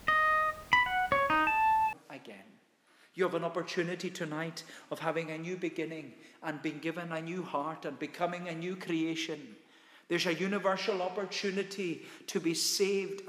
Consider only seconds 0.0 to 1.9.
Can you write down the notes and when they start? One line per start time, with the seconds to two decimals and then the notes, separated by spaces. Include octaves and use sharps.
0.08 D#5
0.73 B5
0.86 F#5
1.12 C#5
1.30 D#4
1.47 A5